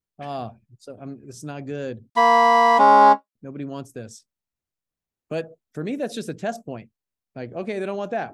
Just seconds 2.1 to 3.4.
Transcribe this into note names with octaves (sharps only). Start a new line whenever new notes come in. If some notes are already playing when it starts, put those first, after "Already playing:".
A#3 B5
G#3 C#4